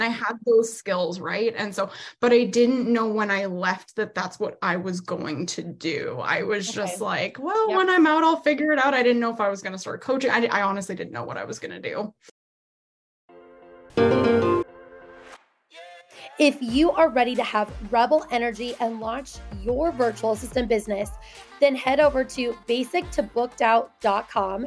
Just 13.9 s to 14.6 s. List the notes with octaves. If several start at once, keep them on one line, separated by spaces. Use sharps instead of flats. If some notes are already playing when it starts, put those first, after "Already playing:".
G2 A#3
G2 C4
G2 A#3
F3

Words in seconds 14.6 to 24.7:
If you are ready to have rebel energy and launch your virtual assistant business, then head over to basictobooked.out.com